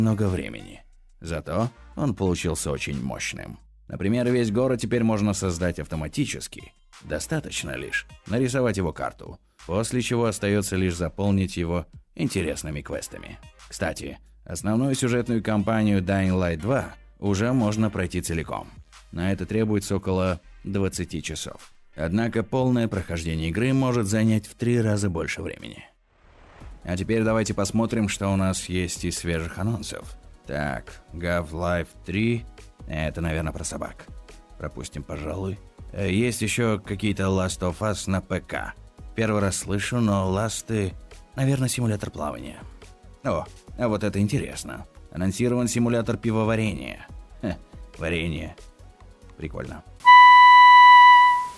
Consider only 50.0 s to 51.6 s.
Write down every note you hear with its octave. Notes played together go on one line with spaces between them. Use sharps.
B5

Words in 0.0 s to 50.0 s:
много времени. Зато он получился очень мощным. Например, весь город теперь можно создать автоматически. Достаточно лишь нарисовать его карту, после чего остается лишь заполнить его интересными квестами. Кстати, основную сюжетную кампанию Dying Light 2 уже можно пройти целиком. На это требуется около 20 часов. Однако полное прохождение игры может занять в три раза больше времени. А теперь давайте посмотрим, что у нас есть из свежих анонсов. Так, Gav Life 3. Это, наверное, про собак. Пропустим, пожалуй. Э, есть еще какие-то Last of Us на ПК. Первый раз слышу, но ласты... Наверное, симулятор плавания. О, а вот это интересно. Анонсирован симулятор пивоварения. Хе, варенье. Прикольно.